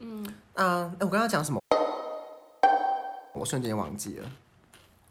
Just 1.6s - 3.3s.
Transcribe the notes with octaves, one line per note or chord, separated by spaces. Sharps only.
D#5
G5